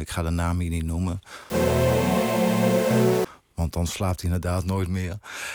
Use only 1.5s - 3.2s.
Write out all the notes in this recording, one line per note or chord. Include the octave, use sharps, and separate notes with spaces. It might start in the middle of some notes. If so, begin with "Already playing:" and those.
Already playing: E2 B2 F#3 A3 C5
A#2 F#3 A3
B2 F#3 A3